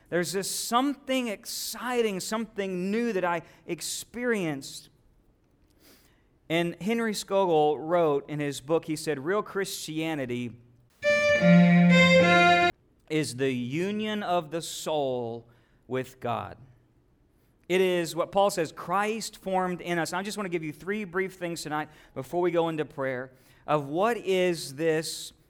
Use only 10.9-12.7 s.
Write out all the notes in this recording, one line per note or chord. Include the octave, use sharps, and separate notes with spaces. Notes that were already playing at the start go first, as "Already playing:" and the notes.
D5
F3
C5
F4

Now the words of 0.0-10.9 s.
There's this something exciting, something new that I experienced. And Henry Scougal wrote in his book, he said, Real Christianity